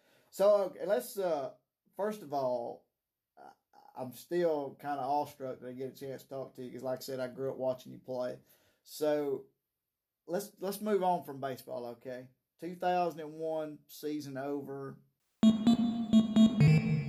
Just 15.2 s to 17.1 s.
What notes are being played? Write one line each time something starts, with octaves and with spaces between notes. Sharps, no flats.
A3
A#3
A3
A3
D3
D#3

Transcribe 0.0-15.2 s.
So okay, let's uh, first of all, I'm still kind of awestruck that I get a chance to talk to you because, like I said, I grew up watching you play. So let's let's move on from baseball, okay? 2001 season over,